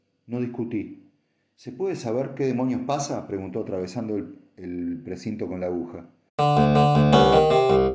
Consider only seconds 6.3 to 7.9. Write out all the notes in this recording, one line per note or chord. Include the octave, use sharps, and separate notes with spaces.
D3
D2
D3
D2
C2 B3 C#4
D#3
C3
C2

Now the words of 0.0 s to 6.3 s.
No discutí. ¿Se puede saber qué demonios pasa? preguntó atravesando el, el precinto con la aguja.